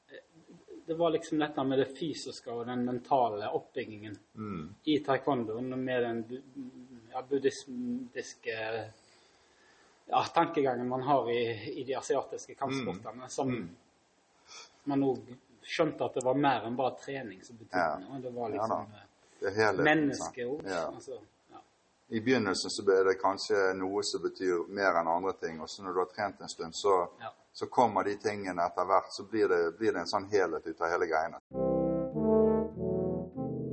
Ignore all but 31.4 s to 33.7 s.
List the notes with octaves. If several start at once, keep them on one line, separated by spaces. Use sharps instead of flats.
C2 C3 E3 C4
D#2 D#3 A3
E2 B2 F#3 A3
E2 C3 D#3 A3 C4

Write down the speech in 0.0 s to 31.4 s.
Det var liksom dette med det fysiske og den mentale oppbyggingen Mm. i taekwondoen med den ja, buddhistiske ja, tankegangen man har i, i de asiatiske kampsportene, som Mm. man òg skjønte at det var mer enn bare trening som betydde Ja. noe. Det var liksom eh, Det er hele, menneske òg. Ja. Altså, ja. I begynnelsen så er det kanskje noe som betyr mer enn andre ting. Og så når du har trent en stund, så, Ja. Så kommer de tingene etter hvert. Så blir det, blir det en sånn helhet ut av hele greiene.